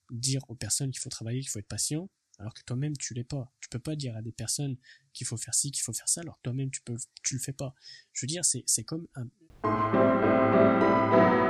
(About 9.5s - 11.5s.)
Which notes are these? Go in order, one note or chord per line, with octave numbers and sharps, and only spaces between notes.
A2 C6
G3 C4 E4
A2
G3 C4 E4
A2 B5
F#3 B3 E4